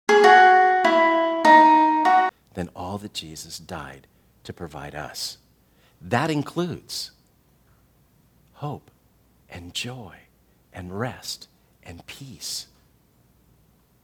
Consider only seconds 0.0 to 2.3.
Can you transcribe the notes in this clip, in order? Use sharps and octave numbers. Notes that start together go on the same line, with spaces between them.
G#4
F#4
E4
D#4
F#4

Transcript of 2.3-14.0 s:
than all that Jesus died to provide us. That includes hope and joy and rest and peace.